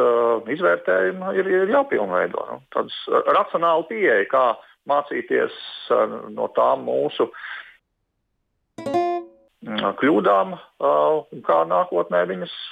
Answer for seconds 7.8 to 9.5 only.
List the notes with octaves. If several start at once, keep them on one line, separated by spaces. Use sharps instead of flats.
E4
C#4
F4